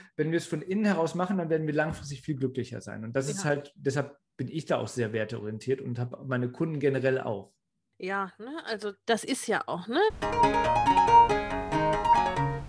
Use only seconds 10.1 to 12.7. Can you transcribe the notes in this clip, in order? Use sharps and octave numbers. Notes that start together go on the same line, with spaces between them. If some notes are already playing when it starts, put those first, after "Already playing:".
G#2 G#4
A#4
G#3 C#4 G#4
A#4
A#2 D#5
G#5
F#3 C#4 A#5
G#5
A#2 A#4
G#3 C#4 G#4
F#2
D#3 G#3 D#4
G#2 G#4
A#5
F#3 A#3 G#5
C#5
C#3 A#4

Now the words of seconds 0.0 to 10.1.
Wenn wir es von innen heraus machen, dann werden wir langfristig viel glücklicher sein. Und das ja. ist halt, deshalb bin ich da auch sehr werteorientiert und habe meine Kunden generell auch. Ja, ne, also das ist ja auch, ne?